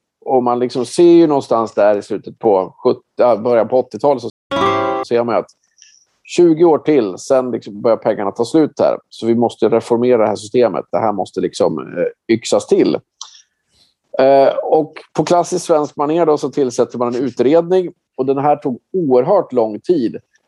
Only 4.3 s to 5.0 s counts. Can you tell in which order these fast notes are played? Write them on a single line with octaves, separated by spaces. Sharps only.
C#4 E4 G4 C5